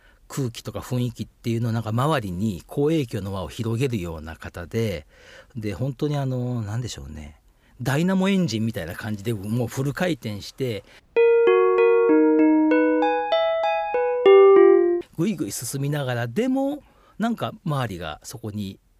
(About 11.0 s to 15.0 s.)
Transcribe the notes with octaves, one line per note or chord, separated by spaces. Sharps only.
A#4
F#4
A#4
D#4
D#4
B4
G#5
E5
G#5
B4
G4
F4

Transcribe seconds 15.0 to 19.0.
ぐいぐい進みながらでもなんか周りがそこに